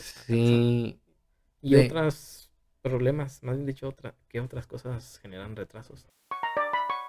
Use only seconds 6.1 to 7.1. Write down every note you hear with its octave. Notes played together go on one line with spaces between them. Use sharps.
C#6
A#5
D5
B5
C#6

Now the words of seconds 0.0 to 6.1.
está. Sí, Y de- otros problemas, más bien dicho, otra, ¿qué otras cosas generan retrasos?